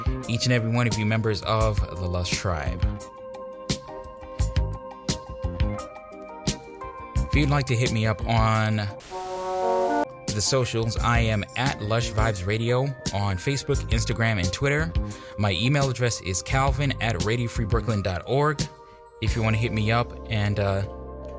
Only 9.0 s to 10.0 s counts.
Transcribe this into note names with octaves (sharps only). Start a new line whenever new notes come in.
F#3
F#3
A#3
D4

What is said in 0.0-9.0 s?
each and every one of you members of the Lush Tribe. If you'd like to hit me up on